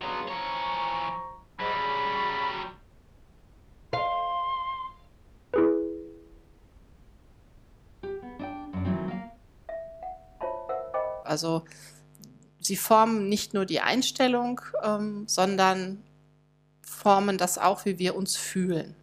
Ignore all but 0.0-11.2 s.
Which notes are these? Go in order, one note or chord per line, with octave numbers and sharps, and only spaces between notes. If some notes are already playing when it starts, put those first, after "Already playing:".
G2 C#3 F#3 B3 C6
E3 F3 C#5 A#5 C#6
G#2 F#3 G3 B5
C#3
F5 C6
E4 G#4 B4
G4
B3
D4 D#5 G5
F#2 D4
D#3 E3 F#3 A3 C4
A#3 F5
E5
F#5
F4 C5 C#5 E5 A5 B5
A#4 C5 E5 F#5 E6
A#4 C5 D#5 G5 B5 D6